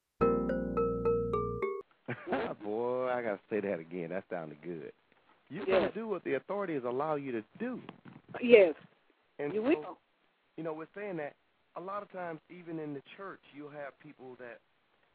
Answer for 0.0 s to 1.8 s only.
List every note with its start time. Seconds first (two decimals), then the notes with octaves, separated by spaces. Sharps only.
0.21 A#1 A#2 G3 C4 A#4
0.49 C5
0.77 A#4
1.05 A#4
1.33 G#4
1.62 G4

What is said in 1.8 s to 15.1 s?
Boy, I gotta say that again. That sounded good. You're Yes. gonna do what the authorities allow you to do. Yes, And you so, will. You know, we're saying that a lot of times, even in the church, you'll have people that